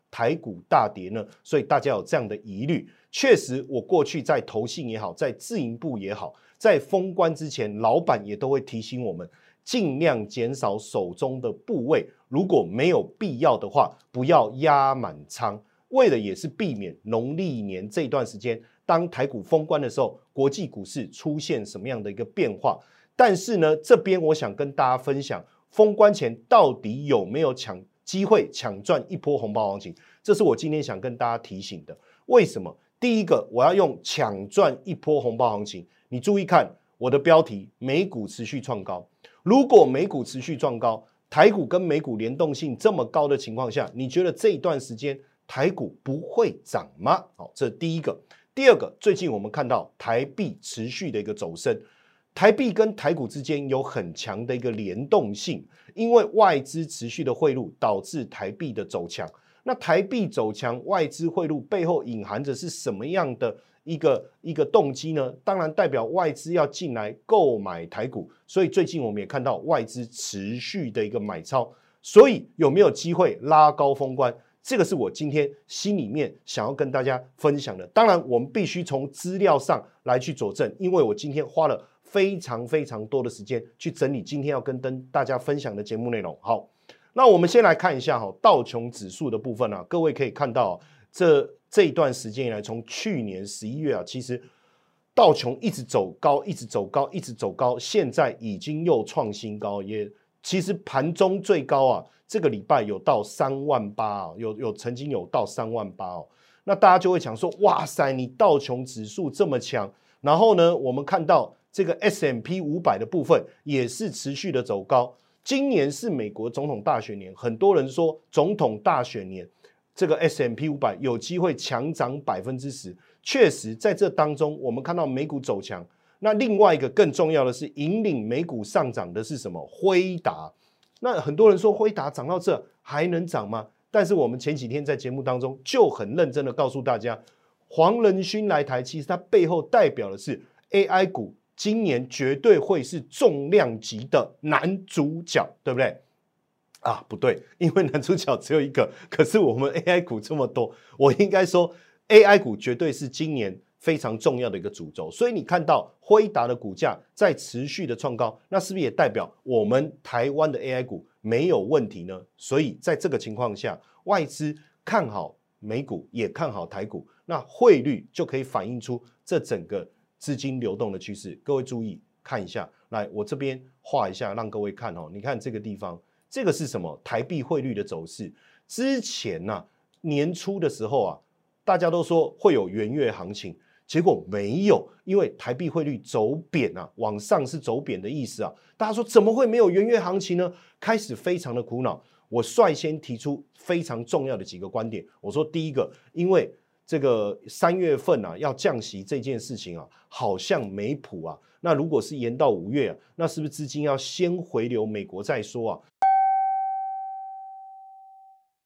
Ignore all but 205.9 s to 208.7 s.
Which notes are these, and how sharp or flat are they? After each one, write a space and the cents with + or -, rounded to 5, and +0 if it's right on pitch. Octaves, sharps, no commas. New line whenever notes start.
G5 -25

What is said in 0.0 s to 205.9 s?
台股大跌呢，所以大家有这样的疑虑。确实，我过去在投信也好，在自营部也好，在封关之前，老板也都会提醒我们，尽量减少手中的部位。如果没有必要的话，不要压满仓。为的也是避免农历年这段时间，当台股封关的时候，国际股市出现什么样的一个变化。但是呢，这边我想跟大家分享，封关前到底有没有抢？机会抢赚一波红包行情，这是我今天想跟大家提醒的。为什么？第一个，我要用抢赚一波红包行情。你注意看我的标题：美股持续创高。如果美股持续创高，台股跟美股联动性这么高的情况下，你觉得这一段时间台股不会涨吗？好，这第一个。第二个，最近我们看到台币持续的一个走升。台币跟台股之间有很强的一个联动性，因为外资持续的汇入导致台币的走强。那台币走强，外资汇入背后隐含着是什么样的一个一个动机呢？当然代表外资要进来购买台股，所以最近我们也看到外资持续的一个买超。所以有没有机会拉高封关？这个是我今天心里面想要跟大家分享的。当然，我们必须从资料上来去佐证，因为我今天花了。非常非常多的时间去整理今天要跟跟大家分享的节目内容。好，那我们先来看一下哈道琼指数的部分啊，各位可以看到这这一段时间以来，从去年十一月啊，其实道琼一直走高，一直走高，一直走高，现在已经又创新高，也其实盘中最高啊，这个礼拜有到三万八啊，有有曾经有到三万八哦。那大家就会讲说，哇塞，你道琼指数这么强，然后呢，我们看到。这个 S M P 五百的部分也是持续的走高。今年是美国总统大选年，很多人说总统大选年 这个 S M P 五百有机会强涨百分之十。确实，在这当中，我们看到美股走强。那另外一个更重要的是，引领美股上涨的是什么？辉达。那很多人说辉达涨到这还能涨吗？但是我们前几天在节目当中就很认真的告诉大家，黄仁勋来台，其实它背后代表的是 A I 股。今年绝对会是重量级的男主角，对不对？啊，不对，因为男主角只有一个，可是我们 AI 股这么多，我应该说 AI 股绝对是今年非常重要的一个主轴。所以你看到辉达的股价在持续的创高，那是不是也代表我们台湾的 AI 股没有问题呢？所以在这个情况下，外资看好美股，也看好台股，那汇率就可以反映出这整个。资金流动的趋势，各位注意看一下。来，我这边画一下，让各位看哦。你看这个地方，这个是什么？台币汇率的走势。之前呢，年初的时候啊，大家都说会有元月行情，结果没有，因为台币汇率走贬啊，往上是走贬的意思啊。大家说怎么会没有元月行情呢？开始非常的苦恼。我率先提出非常重要的几个观点。我说第一个，因为这个三月份啊，要降息这件事情啊，好像没谱啊。那如果是延到五月啊，那是不是资金要先回流美国再说啊？